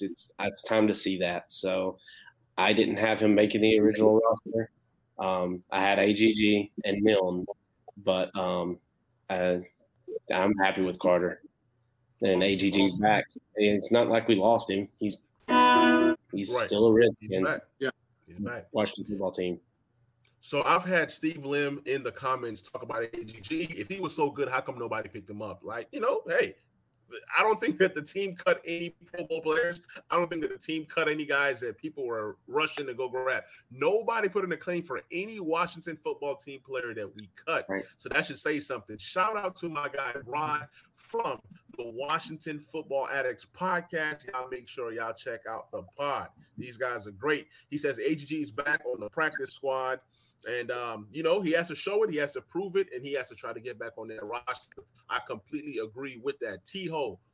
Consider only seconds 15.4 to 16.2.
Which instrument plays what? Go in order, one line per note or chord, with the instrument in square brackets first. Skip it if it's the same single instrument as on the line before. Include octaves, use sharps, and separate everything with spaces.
[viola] B3 [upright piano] D#4
[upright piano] E4
E4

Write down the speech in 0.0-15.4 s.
It's it's time to see that. So, I didn't have him making the original roster. Um, I had AGG and Milne, but um, uh, I'm happy with Carter. And AGG's back. And it's not like we lost him. He's